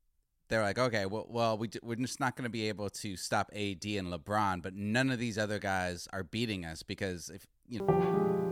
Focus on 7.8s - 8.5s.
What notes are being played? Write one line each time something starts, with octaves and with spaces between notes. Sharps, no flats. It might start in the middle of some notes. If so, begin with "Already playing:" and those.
Already playing: G3
F3 G4
G#3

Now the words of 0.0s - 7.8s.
they're like, okay, well, well we, we're just not going to be able to stop AD and LeBron, but none of these other guys are beating us because if you